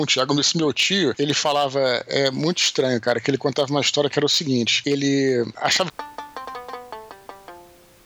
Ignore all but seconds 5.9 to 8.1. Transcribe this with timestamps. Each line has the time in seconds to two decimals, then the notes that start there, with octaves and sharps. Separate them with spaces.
5.99 D4
6.18 D4
6.36 C4
6.47 C4
6.55 B3
6.68 C4
6.73 B3
6.92 A3
7.11 G3
7.29 G3
7.48 F3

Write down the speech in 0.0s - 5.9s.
Tiago. Esse meu tio, ele falava. É muito estranho, cara, que ele contava uma história que era o seguinte: ele achava